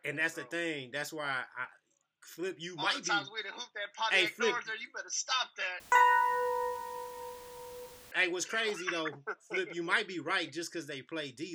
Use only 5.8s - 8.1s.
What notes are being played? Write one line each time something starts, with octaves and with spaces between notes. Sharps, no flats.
B4 A#5